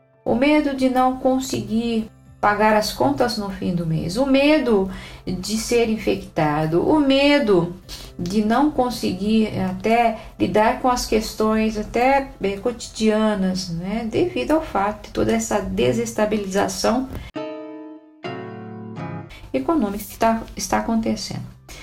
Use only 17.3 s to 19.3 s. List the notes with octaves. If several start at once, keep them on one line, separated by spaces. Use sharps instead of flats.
D#4 E4 A4
A2 C3 F#3 F#4 F5
E2 G#2 C#3 E3 F3